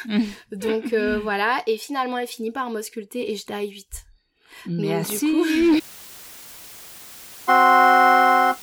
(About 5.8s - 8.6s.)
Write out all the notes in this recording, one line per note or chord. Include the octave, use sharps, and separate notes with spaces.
C4 F#4 C6